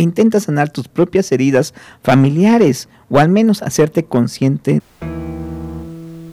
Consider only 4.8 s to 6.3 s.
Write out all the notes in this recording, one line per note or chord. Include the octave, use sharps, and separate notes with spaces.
D#2 E3